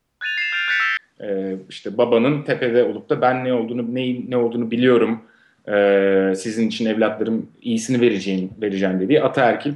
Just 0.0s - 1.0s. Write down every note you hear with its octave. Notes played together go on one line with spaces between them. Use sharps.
F#6 G#6 A6 D#7 F7
C7 E7
F6 G6 A6 C7 D7 F7
F#6 G6 A6 B6 C#7 D7
E6 A#6 E7